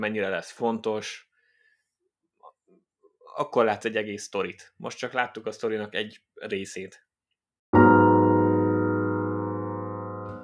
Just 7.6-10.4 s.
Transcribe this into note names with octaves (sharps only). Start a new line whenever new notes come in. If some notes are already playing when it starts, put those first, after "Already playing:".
G#2 F#3 B3 A#5 F6